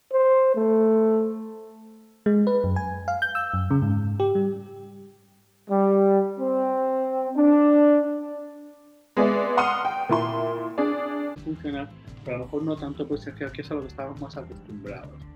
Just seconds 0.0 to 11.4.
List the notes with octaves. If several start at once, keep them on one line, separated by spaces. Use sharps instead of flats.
C5
A3
G#3
B4
F#2
G#5
F5
G6
E6
F#2
C#3
G#2
G4
G3
G3
C4
D4
G#3 B3 G#4 D5 E5
F#5 C6 D#6 F6 D#7
G5
A#2 E4 C6
D4 G#4 D5